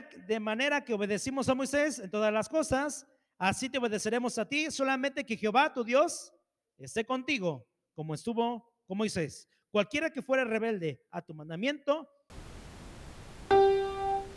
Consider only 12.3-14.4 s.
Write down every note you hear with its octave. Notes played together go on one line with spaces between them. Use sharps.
G4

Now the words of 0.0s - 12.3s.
de manera que obedecimos a Moisés en todas las cosas, así te obedeceremos a ti, solamente que Jehová, tu Dios, esté contigo, como estuvo con Moisés. Cualquiera que fuera rebelde a tu mandamiento,